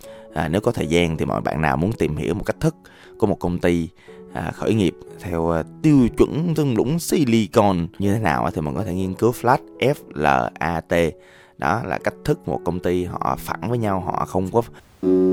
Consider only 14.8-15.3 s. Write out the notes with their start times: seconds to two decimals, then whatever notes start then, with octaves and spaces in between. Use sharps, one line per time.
15.02 F#2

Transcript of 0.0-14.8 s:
À, nếu có thời gian thì mọi bạn nào muốn tìm hiểu một cách thức của một công ty à, khởi nghiệp theo à, tiêu chuẩn thung lũng silicon như thế nào thì mình có thể nghiên cứu flat F L A T. Đó là cách thức một công ty họ phẳng với nhau họ không có